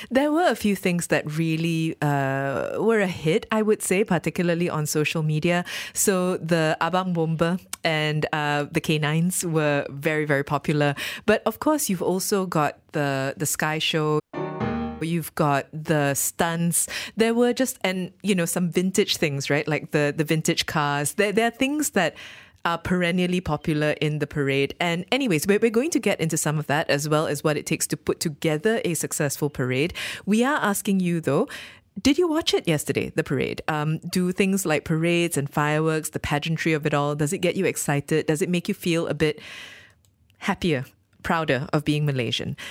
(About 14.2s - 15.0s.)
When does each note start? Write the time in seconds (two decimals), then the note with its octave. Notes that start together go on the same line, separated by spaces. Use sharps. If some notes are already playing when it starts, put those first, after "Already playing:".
14.33 D#3 F#3 D4 D5
14.60 D#2 G#3 G#4